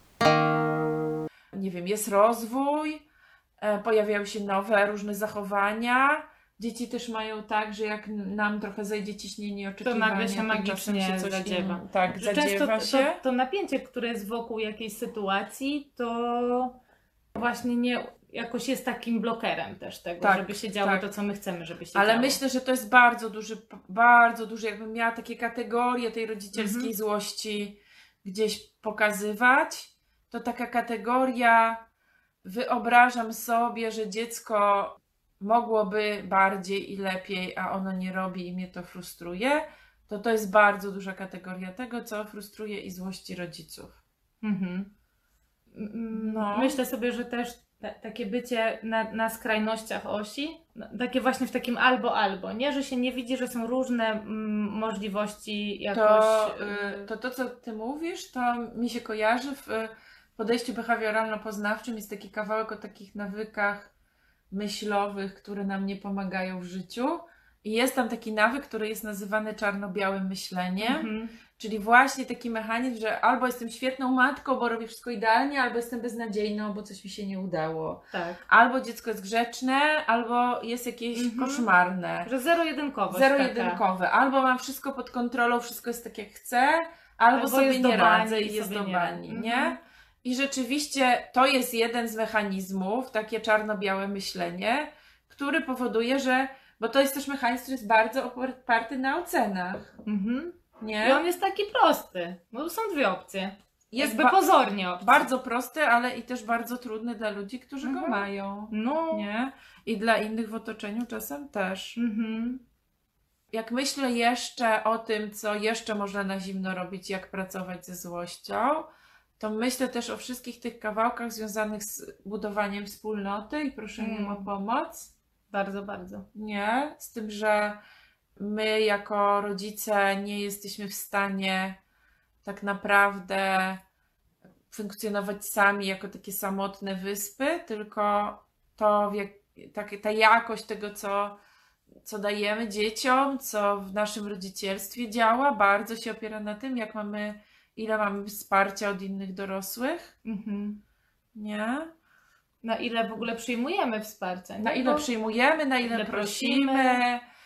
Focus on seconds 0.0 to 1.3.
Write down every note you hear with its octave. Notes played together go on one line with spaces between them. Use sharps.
D#3 A#3